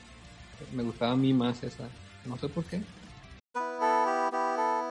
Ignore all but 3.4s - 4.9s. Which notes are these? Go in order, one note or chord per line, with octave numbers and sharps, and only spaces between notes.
B3 E4 B4
A4
G4
B3 E4 G4
A4